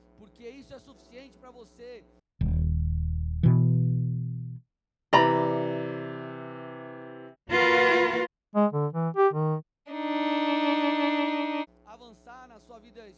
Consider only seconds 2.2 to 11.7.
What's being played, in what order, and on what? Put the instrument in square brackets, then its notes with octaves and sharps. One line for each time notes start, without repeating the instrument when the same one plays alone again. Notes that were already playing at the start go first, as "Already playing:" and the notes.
[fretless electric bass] D#1
B2 E3
[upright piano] C3 E3 [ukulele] D5 A#5 B5
[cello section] A#3 F4 F#4 A#4 B4
[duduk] G#3
D3
E3
G4
D#3
[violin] D4 D#4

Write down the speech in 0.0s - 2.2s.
porque isso é suficiente para você